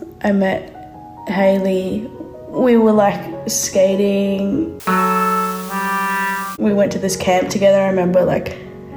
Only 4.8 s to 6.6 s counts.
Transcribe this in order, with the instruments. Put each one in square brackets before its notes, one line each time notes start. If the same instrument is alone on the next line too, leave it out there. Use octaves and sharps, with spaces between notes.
[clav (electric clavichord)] F#3 [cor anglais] A4
[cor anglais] G3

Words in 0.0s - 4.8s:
I met Hayley, we were like skating.